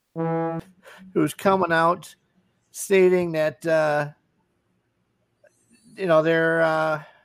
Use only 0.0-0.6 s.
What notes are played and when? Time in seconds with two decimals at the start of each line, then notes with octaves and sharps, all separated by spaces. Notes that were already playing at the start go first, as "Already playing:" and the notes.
0.16 E3